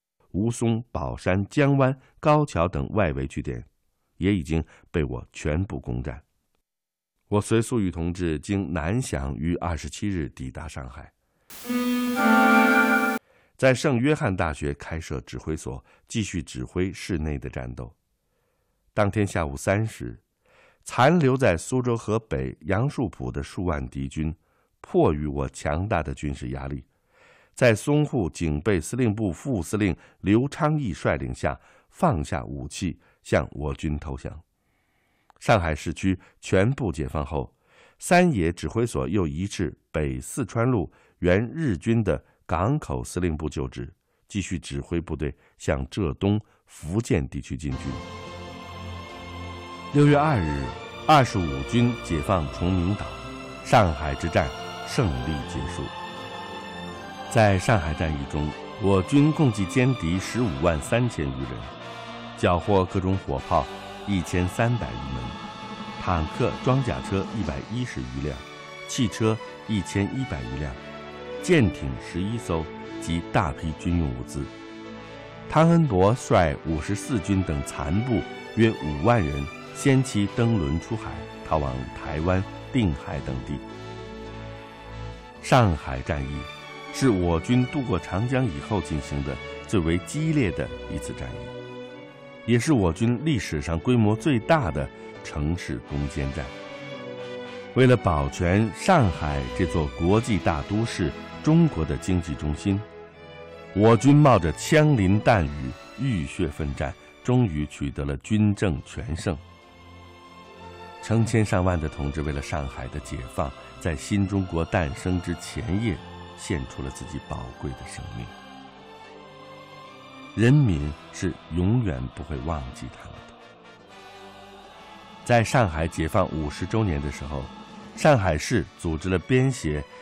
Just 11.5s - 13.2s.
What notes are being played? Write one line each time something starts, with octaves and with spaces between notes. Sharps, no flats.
B3
A3 B3 C4 D4 G5 F6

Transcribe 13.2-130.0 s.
在圣约翰大学开设指挥所，继续指挥市内的战斗。当天下午三时。残留在苏州河北杨树浦的数万敌军，迫于我强大的军事压力，在淞沪警备司令部副司令刘昌义率领下，放下武器向我军投降。上海市区全部解放后，三野指挥所又移至北四川路原日军的港口司令部就职，继续指挥部队向浙东、福建地区进军。六月二日，二十五军解放崇明岛，上海之战胜利结束。在上海战役中，我军共计歼敌十五万三千余人，缴获各种火炮一千三百余门，坦克、装甲车一百一十余辆，汽车一千一百余辆，舰艇十一艘及大批军用物资。汤恩伯率五十四军等残部约五万人。先期登轮出海，逃往台湾、定海等地。上海战役是我军渡过长江以后进行的最为激烈的一次战役，也是我军历史上规模最大的城市攻坚战。为了保全上海这座国际大都市、中国的经济中心，我军冒着枪林弹雨、浴血奋战，终于取得了军政全胜。成千上万的同志为了上海的解放，在新中国诞生之前夜，献出了自己宝贵的生命。人民是永远不会忘记他们的。在上海解放五十周年的时候，上海市组织了编写